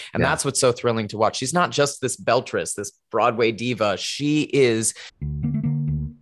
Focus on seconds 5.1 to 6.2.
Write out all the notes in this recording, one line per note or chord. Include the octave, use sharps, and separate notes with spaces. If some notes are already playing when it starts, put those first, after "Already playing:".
D2
D3 A#3
A3
D3 A#3
D2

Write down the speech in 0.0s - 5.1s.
And Yeah. that's what's so thrilling to watch. She's not just this beltress this broadway diva. She is